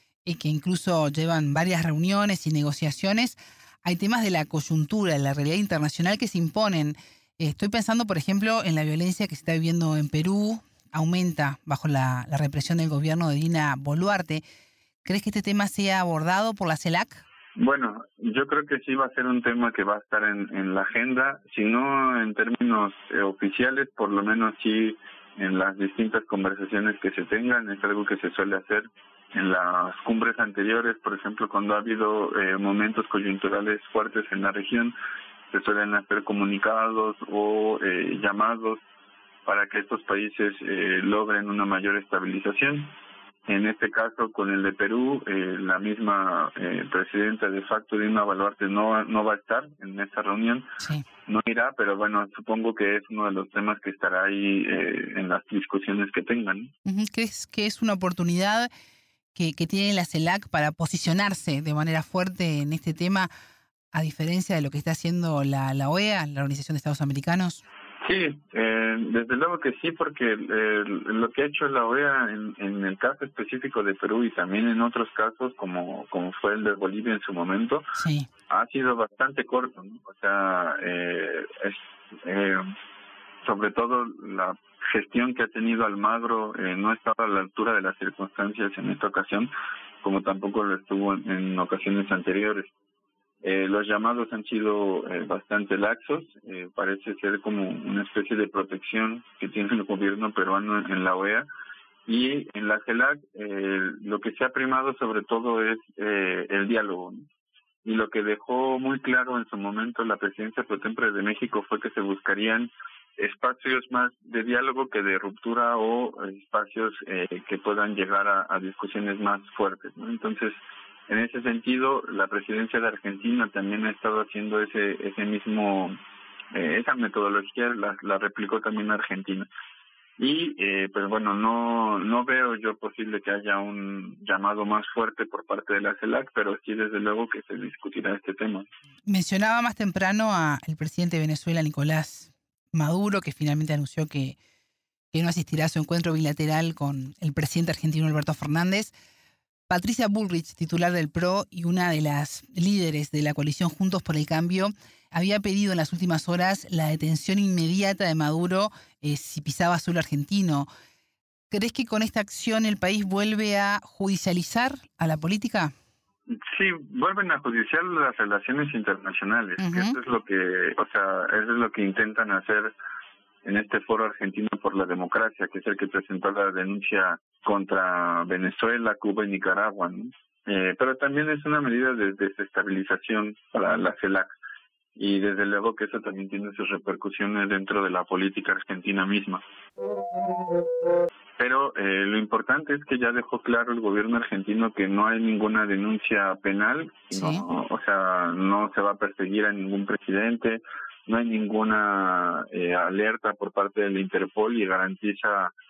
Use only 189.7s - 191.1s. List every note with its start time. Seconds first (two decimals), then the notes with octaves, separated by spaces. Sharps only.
189.78 G3 B4
189.85 G#3
189.93 G3
189.96 F5
190.13 F#3 F5
190.20 G3
190.26 F#3
190.31 A5
190.37 F#3
190.48 F3 B4
190.66 B4
190.83 F3 B4